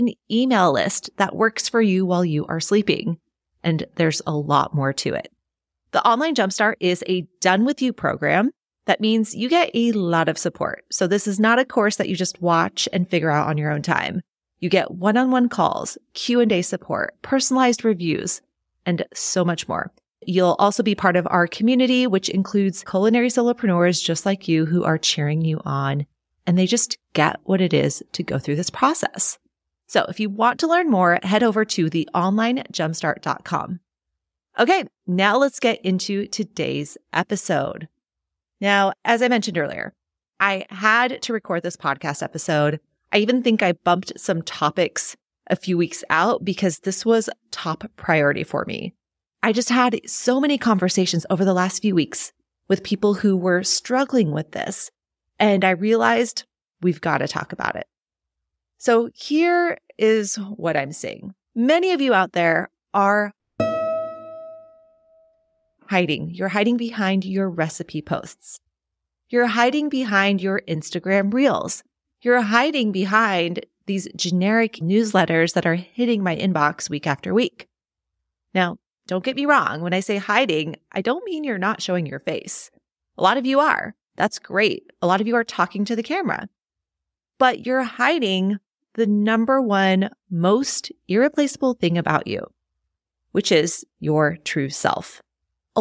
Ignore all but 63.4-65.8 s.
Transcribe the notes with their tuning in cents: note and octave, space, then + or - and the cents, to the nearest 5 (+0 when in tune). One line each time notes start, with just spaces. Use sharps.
E5 -35